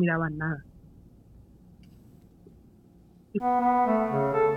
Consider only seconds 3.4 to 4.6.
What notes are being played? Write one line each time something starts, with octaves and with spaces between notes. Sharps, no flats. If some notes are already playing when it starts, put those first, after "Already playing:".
B3
B3
A3
C#3
A4